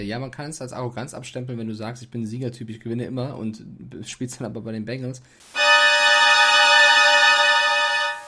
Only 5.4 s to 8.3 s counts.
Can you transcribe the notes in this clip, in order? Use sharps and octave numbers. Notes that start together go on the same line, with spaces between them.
D5 G#5 A#5 D#6 F#6 A6